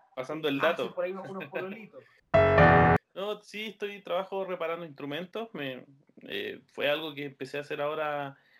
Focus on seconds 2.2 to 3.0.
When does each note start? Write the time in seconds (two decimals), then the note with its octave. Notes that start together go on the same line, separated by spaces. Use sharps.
2.34 F#1 E5
2.58 E2 B2 D5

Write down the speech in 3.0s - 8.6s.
no, sí, estoy trabajo reparando instrumentos. Me, eh, fue algo que empecé a hacer ahora